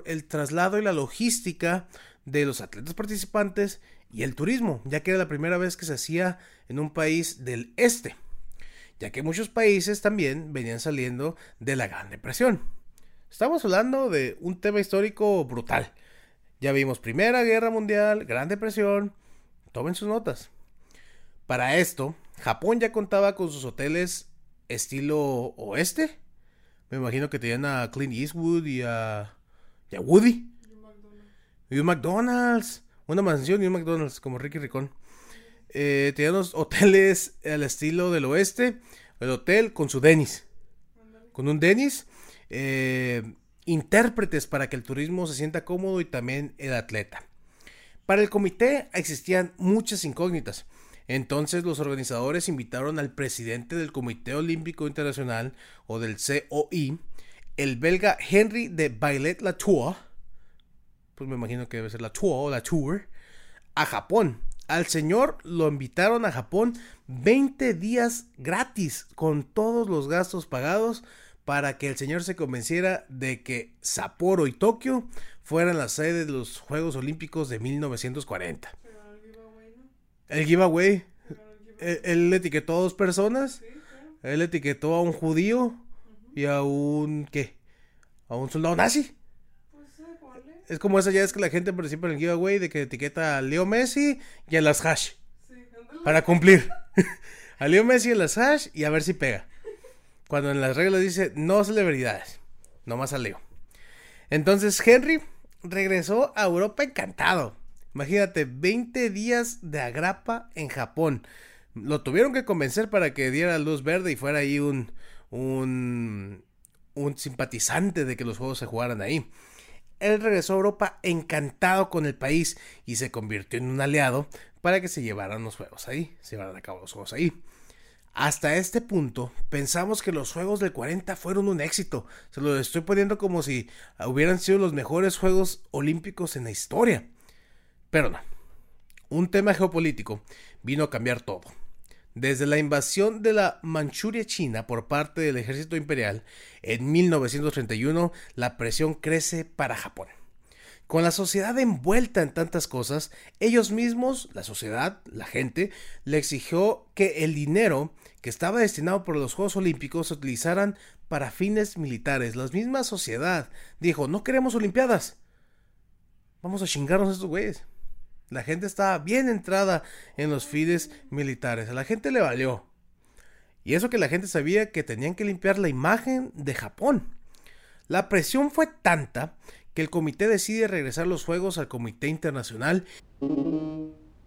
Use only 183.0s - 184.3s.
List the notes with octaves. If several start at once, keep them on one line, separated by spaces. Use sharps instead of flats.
C#3
D#3
C#3
E3
D#3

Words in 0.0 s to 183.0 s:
el traslado y la logística de los atletas participantes y el turismo, ya que era la primera vez que se hacía en un país del este ya que muchos países también venían saliendo de la Gran Depresión. Estamos hablando de un tema histórico brutal. Ya vimos Primera Guerra Mundial, Gran Depresión, tomen sus notas. Para esto, Japón ya contaba con sus hoteles estilo oeste. Me imagino que tenían a Clint Eastwood y a, y a Woody. Y un McDonald's. Una mansión y un McDonald's, como Ricky Ricón. Eh, los hoteles al estilo del oeste. El hotel con su Denis. Con un Denis. Eh, intérpretes para que el turismo se sienta cómodo y también el atleta. Para el comité existían muchas incógnitas. Entonces los organizadores invitaron al presidente del Comité Olímpico Internacional o del COI, el belga Henry de Bailet Latour, pues me imagino que debe ser la Tour o la Tour, a Japón al señor lo invitaron a Japón 20 días gratis con todos los gastos pagados para que el señor se convenciera de que Sapporo y Tokio fueran la sede de los Juegos Olímpicos de 1940. el giveaway, Él, etiquetó a dos personas. Él etiquetó a un judío y a un ¿qué? A un soldado nazi. Es como esa ya es que la gente participa en el giveaway de que etiqueta a Leo Messi y a las hash. para cumplir. a Leo Messi y a las hash y a ver si pega. Cuando en las reglas dice no celebridades. Nomás a Leo. Entonces Henry regresó a Europa encantado. Imagínate, 20 días de agrapa en Japón. Lo tuvieron que convencer para que diera luz verde y fuera ahí un, un, un simpatizante de que los juegos se jugaran ahí él regresó a Europa encantado con el país y se convirtió en un aliado para que se llevaran los juegos ahí, se llevaran a cabo los juegos ahí. Hasta este punto pensamos que los juegos del 40 fueron un éxito. Se lo estoy poniendo como si hubieran sido los mejores juegos olímpicos en la historia. Pero no. Un tema geopolítico vino a cambiar todo. Desde la invasión de la Manchuria china por parte del ejército imperial en 1931, la presión crece para Japón. Con la sociedad envuelta en tantas cosas, ellos mismos, la sociedad, la gente, le exigió que el dinero que estaba destinado por los Juegos Olímpicos se utilizaran para fines militares. La misma sociedad dijo, no queremos Olimpiadas. Vamos a chingarnos a estos güeyes. La gente estaba bien entrada en los fides militares. A la gente le valió. Y eso que la gente sabía que tenían que limpiar la imagen de Japón. La presión fue tanta que el comité decide regresar los Juegos al Comité Internacional